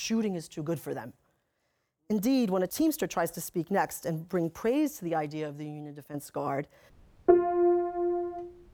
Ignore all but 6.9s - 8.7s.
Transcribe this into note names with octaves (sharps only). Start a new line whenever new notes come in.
F4